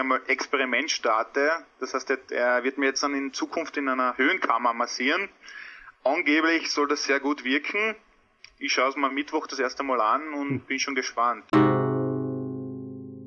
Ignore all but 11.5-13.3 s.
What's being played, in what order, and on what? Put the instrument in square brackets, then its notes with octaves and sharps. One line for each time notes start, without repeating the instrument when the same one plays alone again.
[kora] G#2 C3 F#4